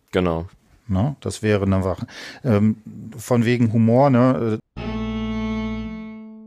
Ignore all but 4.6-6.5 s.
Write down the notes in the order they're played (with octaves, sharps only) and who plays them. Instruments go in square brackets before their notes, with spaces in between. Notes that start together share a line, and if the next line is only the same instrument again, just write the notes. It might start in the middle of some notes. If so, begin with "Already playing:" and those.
[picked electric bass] A#1 [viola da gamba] A3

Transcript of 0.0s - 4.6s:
Genau. Ne? Das wäre eine Wache. Ähm, von wegen Humor, ne?